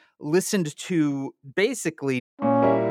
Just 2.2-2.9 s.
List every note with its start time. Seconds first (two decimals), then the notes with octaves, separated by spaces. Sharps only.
2.41 A#2 C#4
2.62 G3 A#3 E4